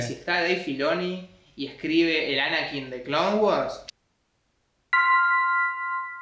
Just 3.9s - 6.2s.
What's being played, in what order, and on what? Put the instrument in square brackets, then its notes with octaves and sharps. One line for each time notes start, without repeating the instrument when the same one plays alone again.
[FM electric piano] C6 F6 B6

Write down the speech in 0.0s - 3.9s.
Y si está Dave Filoni y escribe el Anakin de Clone Wars.